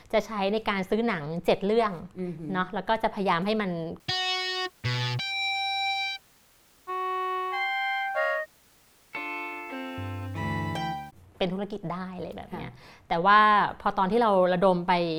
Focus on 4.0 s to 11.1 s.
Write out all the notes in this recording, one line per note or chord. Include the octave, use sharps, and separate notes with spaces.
F#4
B2
G5
F#4
G5 C6
C#5 D#5 F5
D4 F4 A4
C4
G2
D2 E3 A4 B5
G5